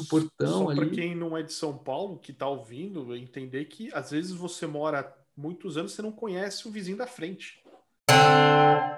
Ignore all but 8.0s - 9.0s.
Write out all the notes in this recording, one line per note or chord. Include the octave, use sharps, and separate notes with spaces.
D3 C4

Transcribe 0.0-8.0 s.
do portão ali. Para quem não é de São Paulo, que está ouvindo, entender que às vezes você mora muitos anos, você não conhece o vizinho da frente.